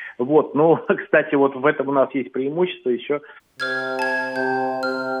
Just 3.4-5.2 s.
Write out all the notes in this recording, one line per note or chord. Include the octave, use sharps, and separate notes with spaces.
C3 C5 F6 G#6
A5 G#6
C3 G6
C3 F6